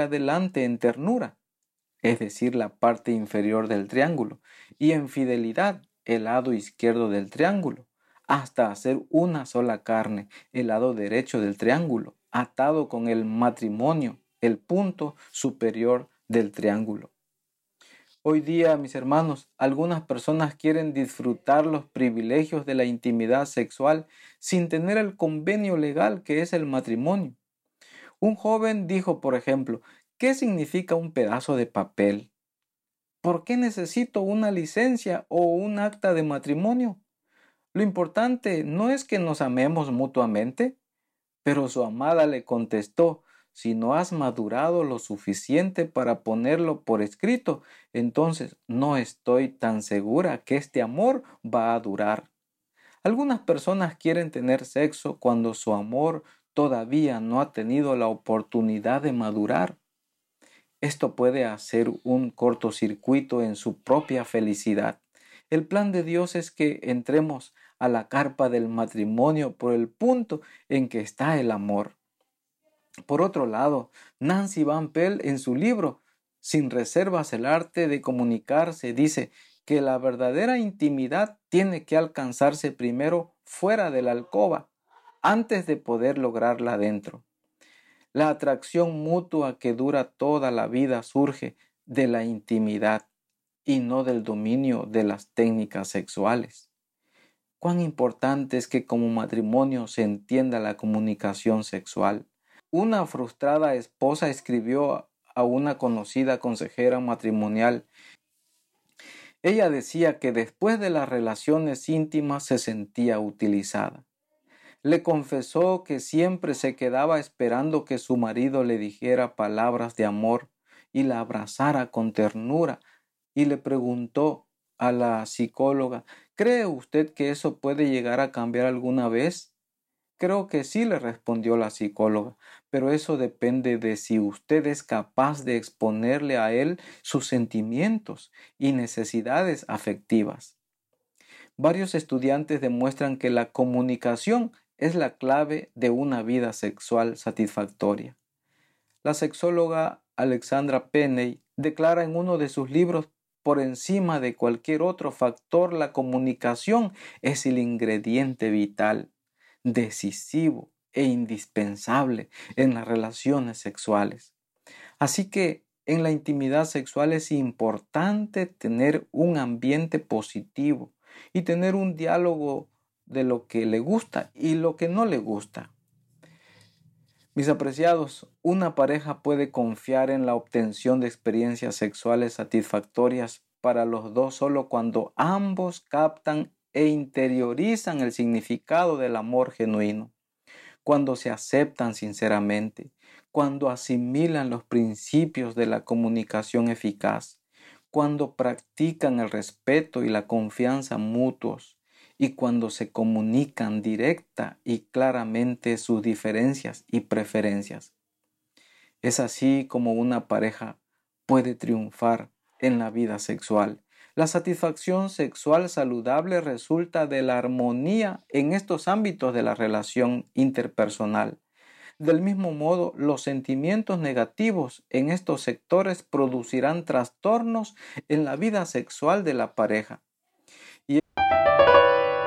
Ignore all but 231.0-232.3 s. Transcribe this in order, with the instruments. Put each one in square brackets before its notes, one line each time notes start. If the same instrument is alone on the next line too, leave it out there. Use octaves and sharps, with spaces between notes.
[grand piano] G5
E5
D5
C#5
B4
C#5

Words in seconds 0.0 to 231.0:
adelante en ternura, es decir, la parte inferior del triángulo, y en fidelidad, el lado izquierdo del triángulo, hasta hacer una sola carne, el lado derecho del triángulo, atado con el matrimonio, el punto superior del triángulo. Hoy día, mis hermanos, algunas personas quieren disfrutar los privilegios de la intimidad sexual sin tener el convenio legal que es el matrimonio. Un joven dijo, por ejemplo, ¿qué significa un pedazo de papel? ¿Por qué necesito una licencia o un acta de matrimonio? Lo importante no es que nos amemos mutuamente. Pero su amada le contestó, si no has madurado lo suficiente para ponerlo por escrito, entonces no estoy tan segura que este amor va a durar. Algunas personas quieren tener sexo cuando su amor todavía no ha tenido la oportunidad de madurar. Esto puede hacer un cortocircuito en su propia felicidad. El plan de Dios es que entremos a la carpa del matrimonio por el punto en que está el amor. Por otro lado, Nancy Van Pell en su libro sin reservas el arte de comunicarse. Dice que la verdadera intimidad tiene que alcanzarse primero fuera de la alcoba, antes de poder lograrla dentro. La atracción mutua que dura toda la vida surge de la intimidad y no del dominio de las técnicas sexuales. Cuán importante es que como matrimonio se entienda la comunicación sexual. Una frustrada esposa escribió a una conocida consejera matrimonial. Ella decía que después de las relaciones íntimas se sentía utilizada. Le confesó que siempre se quedaba esperando que su marido le dijera palabras de amor y la abrazara con ternura y le preguntó a la psicóloga, ¿cree usted que eso puede llegar a cambiar alguna vez? Creo que sí, le respondió la psicóloga, pero eso depende de si usted es capaz de exponerle a él sus sentimientos y necesidades afectivas. Varios estudiantes demuestran que la comunicación es la clave de una vida sexual satisfactoria. La sexóloga Alexandra Penney declara en uno de sus libros por encima de cualquier otro factor, la comunicación es el ingrediente vital, decisivo e indispensable en las relaciones sexuales. Así que en la intimidad sexual es importante tener un ambiente positivo y tener un diálogo de lo que le gusta y lo que no le gusta. Mis apreciados, una pareja puede confiar en la obtención de experiencias sexuales satisfactorias para los dos solo cuando ambos captan e interiorizan el significado del amor genuino, cuando se aceptan sinceramente, cuando asimilan los principios de la comunicación eficaz, cuando practican el respeto y la confianza mutuos, y cuando se comunican directa y claramente sus diferencias y preferencias. Es así como una pareja puede triunfar en la vida sexual. La satisfacción sexual saludable resulta de la armonía en estos ámbitos de la relación interpersonal. Del mismo modo, los sentimientos negativos en estos sectores producirán trastornos en la vida sexual de la pareja. Y